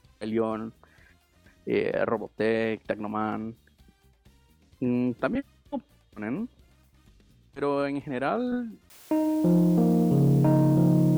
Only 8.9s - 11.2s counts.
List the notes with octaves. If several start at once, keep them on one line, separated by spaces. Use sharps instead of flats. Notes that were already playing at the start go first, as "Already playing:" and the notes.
D#4
F3
A#3
C#3
D#4
F3